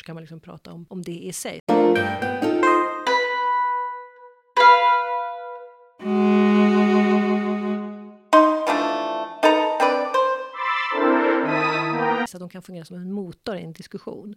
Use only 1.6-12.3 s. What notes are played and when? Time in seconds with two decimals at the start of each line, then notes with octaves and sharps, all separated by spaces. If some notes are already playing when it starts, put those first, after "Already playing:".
1.69 F3 A3 A#3 D4 F4
1.95 G2 G5
2.22 B3 G5
2.42 D#4 F4 A4
2.63 C5 D#5
3.07 B4
4.57 B4 F5
6.03 G#3 F#4
8.33 D#4 C6
8.67 E3 F3 A3 D4
9.43 D#4 A4 B4 A#5
9.80 C4 D4 B4 D5
10.14 C5
10.52 B5 C6 D6 E6 A6
10.90 C4 D4 E4 A4 A#4 C5
11.42 D#3 E4 A5 D#6 B6 D#7
11.90 A#3 B3 G5 A#5